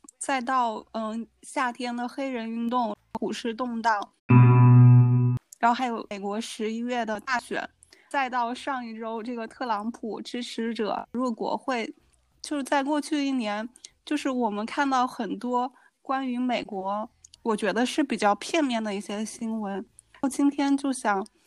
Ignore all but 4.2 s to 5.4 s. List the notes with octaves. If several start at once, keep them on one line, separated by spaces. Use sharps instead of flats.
B2